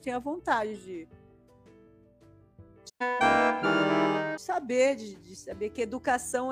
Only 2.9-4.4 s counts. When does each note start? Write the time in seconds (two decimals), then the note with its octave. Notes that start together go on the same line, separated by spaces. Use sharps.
3.01 B3
3.21 C#2 A#3 D#4 B4 E5 G5
3.38 B3
3.63 D#3 E3 G3 G#4 D5 F6
3.89 E4
4.13 D#4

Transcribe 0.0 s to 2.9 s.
tem a vontade de, de